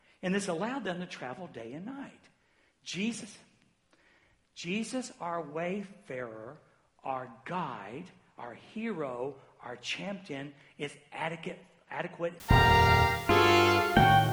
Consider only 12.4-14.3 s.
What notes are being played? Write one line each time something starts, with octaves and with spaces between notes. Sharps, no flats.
D#1 F2 G4 A#4 F5 A#5
G2 F4 F#4 G#4 A4 F5
A2 D#3 A3 F#4 G5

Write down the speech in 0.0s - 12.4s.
And this allowed them to travel day and night. Jesus, Jesus, our wayfarer, our guide, our hero, our champion, is adequate, adequate